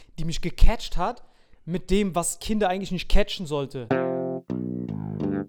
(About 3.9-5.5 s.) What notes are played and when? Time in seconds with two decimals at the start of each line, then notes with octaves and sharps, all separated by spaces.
3.91 C3 E3 F3
4.50 B1
4.89 G#1
5.20 D2 G2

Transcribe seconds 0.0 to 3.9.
die mich gecatcht hat mit dem, was Kinder eigentlich nicht catchen sollte.